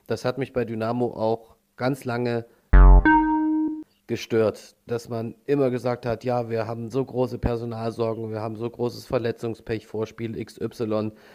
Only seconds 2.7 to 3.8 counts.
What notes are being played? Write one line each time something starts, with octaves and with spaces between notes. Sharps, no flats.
F#1
D#4